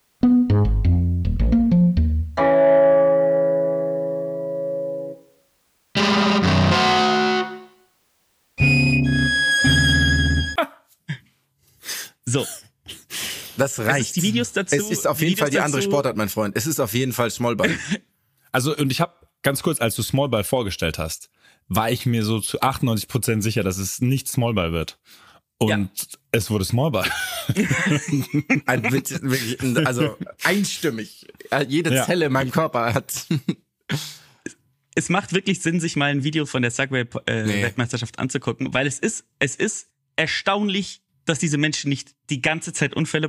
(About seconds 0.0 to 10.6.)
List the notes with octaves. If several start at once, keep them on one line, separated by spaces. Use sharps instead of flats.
B3
G#2
G#1
F2
D#1
A1
A#3
F3
D#2
C#3 E3
G3 G#3
F#2 D#3
F#4 C5
D2 C#3 B3 D#7
G#6
D#2 C#3 C4